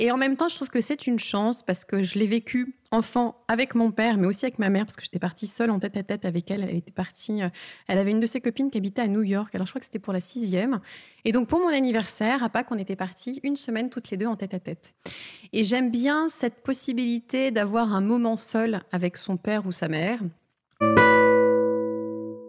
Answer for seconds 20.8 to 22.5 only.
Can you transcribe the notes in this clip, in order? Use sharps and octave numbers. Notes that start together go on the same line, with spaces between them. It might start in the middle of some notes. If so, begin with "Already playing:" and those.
Already playing: A2 D5
B4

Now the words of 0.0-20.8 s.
Et en même temps, je trouve que c'est une chance parce que je l'ai vécu enfant avec mon père, mais aussi avec ma mère, parce que j'étais partie seule en tête à tête avec elle. Elle était partie, euh, elle avait une de ses copines qui habitait à New York. Alors je crois que c'était pour la sixième. Et donc pour mon anniversaire, à Pâques, on était partis une semaine toutes les deux en tête à tête. Et j'aime bien cette possibilité d'avoir un moment seul avec son père ou sa mère